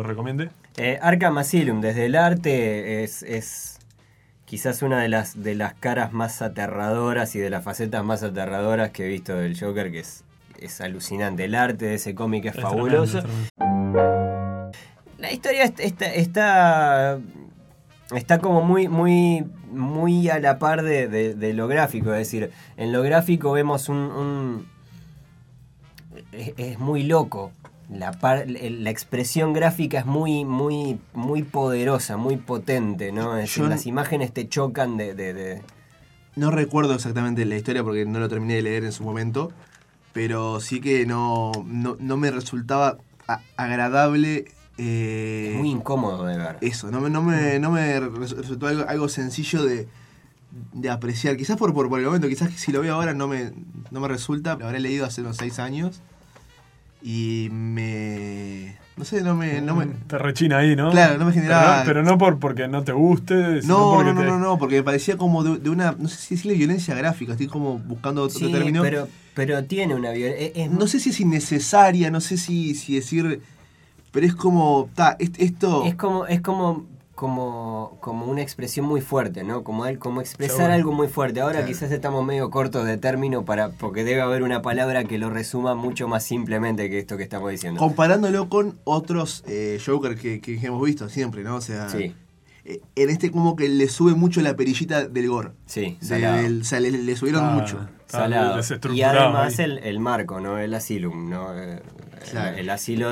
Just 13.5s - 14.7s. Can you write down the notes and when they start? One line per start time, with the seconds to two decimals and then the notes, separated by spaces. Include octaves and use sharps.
13.61 G2 G5
13.94 A#4 C#5 F5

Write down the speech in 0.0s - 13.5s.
recomiende. Eh, Arkham Asylum, desde el arte, es, es quizás una de las, de las caras más aterradoras y de las facetas más aterradoras que he visto del Joker, que es, es alucinante. El arte de ese cómic es, Es fabuloso. tremendo, es